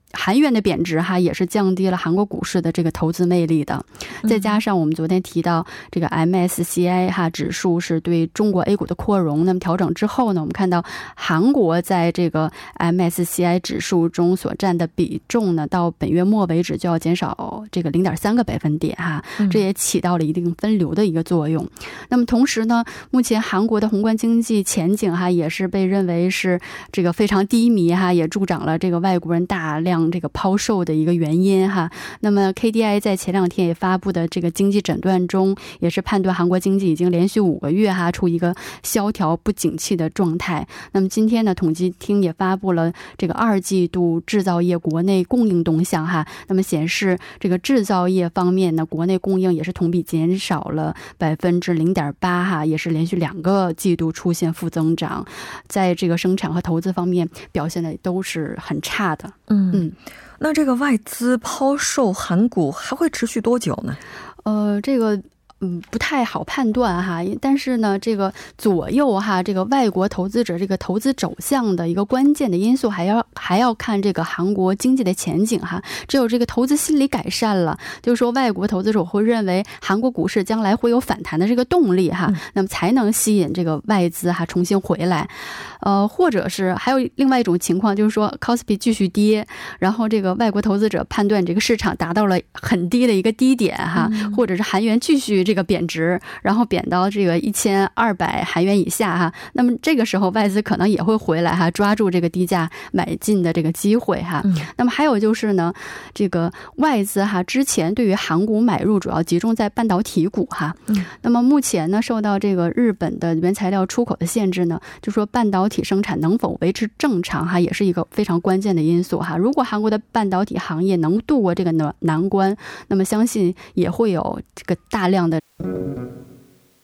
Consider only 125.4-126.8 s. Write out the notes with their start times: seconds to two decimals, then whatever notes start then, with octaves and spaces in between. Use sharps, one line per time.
125.60 E3
125.64 F#2 F#3
125.75 D3
125.80 B2
125.86 C#3
125.97 B2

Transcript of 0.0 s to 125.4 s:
韩元的贬值哈，也是降低了韩国股市的这个投资魅力的。再加上我们昨天提到这个 MSCI 哈指数是对中国 A 股的扩容，那么调整之后呢，我们看到韩国在这个 MSCI 指数中所占的比重呢，到本月末为止就要减少这个零点三个百分点哈，这也起到了一定分流的一个作用。那么同时呢，目前韩国的宏观经济前景哈，也是被认为是这个非常低迷哈，也助长了这个外国人大量。这个抛售的一个原因哈，那么 KDI 在前两天也发布的这个经济诊断中，也是判断韩国经济已经连续五个月哈处一个萧条不景气的状态。那么今天呢，统计厅也发布了这个二季度制造业国内供应动向哈，那么显示这个制造业方面呢，国内供应也是同比减少了百分之零点八哈，也是连续两个季度出现负增长，在这个生产和投资方面表现的都是很差的，嗯嗯。那这个外资抛售韩股还会持续多久呢？呃，这个。嗯，不太好判断哈，但是呢，这个左右哈，这个外国投资者这个投资走向的一个关键的因素，还要还要看这个韩国经济的前景哈。只有这个投资心理改善了，就是说外国投资者会认为韩国股市将来会有反弹的这个动力哈，那么才能吸引这个外资哈重新回来。呃，或者是还有另外一种情况，就是说 c o s p i 继续跌，然后这个外国投资者判断这个市场达到了很低的一个低点哈，或者是韩元继续。这个贬值，然后贬到这个一千二百韩元以下哈，那么这个时候外资可能也会回来哈，抓住这个低价买进的这个机会哈。那么还有就是呢，这个外资哈之前对于韩股买入主要集中在半导体股哈。那么目前呢，受到这个日本的原材料出口的限制呢，就说半导体生产能否维持正常哈，也是一个非常关键的因素哈。如果韩国的半导体行业能度过这个难难关，那么相信也会有这个大量的。